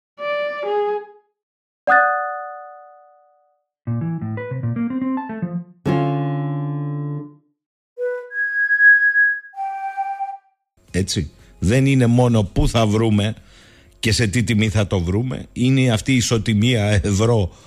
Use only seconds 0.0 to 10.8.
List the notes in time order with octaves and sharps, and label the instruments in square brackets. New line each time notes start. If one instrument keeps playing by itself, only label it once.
[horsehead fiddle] D5
G#4
[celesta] D5 F#5 D#6 F#6 A6
[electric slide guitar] A#2
E3
A2
B4
C3
A#2
A#3
C4
C4
A5
A3
F3
[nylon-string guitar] D3 C#4 F4
[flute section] B4
G#6
G5